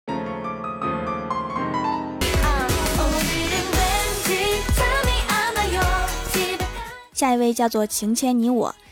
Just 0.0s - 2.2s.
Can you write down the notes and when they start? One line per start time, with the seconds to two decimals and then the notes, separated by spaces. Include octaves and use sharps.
0.08 D#2 C#3 F3 A3 C#4 A#5
0.26 C#6
0.44 D6
0.64 D#6
0.81 D#2 C#3 F3 A3 C#4 D#6
1.07 D6
1.30 C6
1.50 C#6
1.56 F2 C3 D#3 G#3 C6
1.74 B5
1.84 A5
1.92 A#5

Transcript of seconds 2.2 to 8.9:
下一位叫做情牵你我，